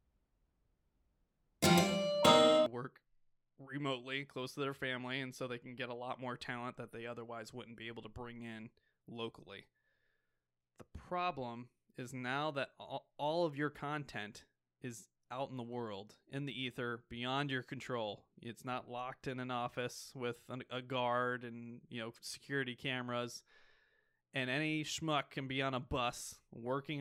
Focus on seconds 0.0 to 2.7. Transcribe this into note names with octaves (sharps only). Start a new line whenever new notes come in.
F3 G3 F4
D5
A#3 C4 D#4